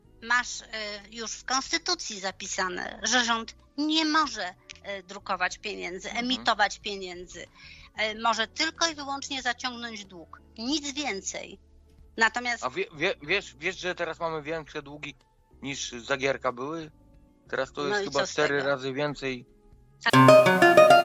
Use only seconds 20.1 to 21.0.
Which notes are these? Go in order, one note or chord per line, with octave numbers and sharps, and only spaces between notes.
C3
D#5
F#3
F4
D#5
F5